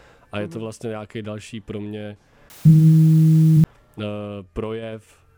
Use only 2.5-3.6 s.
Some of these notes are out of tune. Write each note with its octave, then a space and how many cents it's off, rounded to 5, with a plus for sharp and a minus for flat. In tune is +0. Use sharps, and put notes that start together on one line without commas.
D#3 +35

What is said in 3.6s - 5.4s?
uh, projev